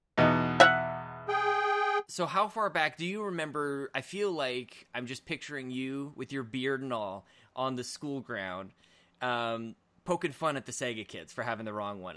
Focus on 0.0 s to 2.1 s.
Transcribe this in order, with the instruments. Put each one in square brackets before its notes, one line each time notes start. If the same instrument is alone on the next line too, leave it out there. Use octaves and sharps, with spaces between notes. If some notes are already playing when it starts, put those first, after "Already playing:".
[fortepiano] E2 B2 D#4
[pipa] E5 F#5
[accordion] G#4 G5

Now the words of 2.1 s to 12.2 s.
So how far back do you remember? I feel like I'm just picturing you with your beard and all on the school ground, um, poking fun at the Sega kids for having the wrong one.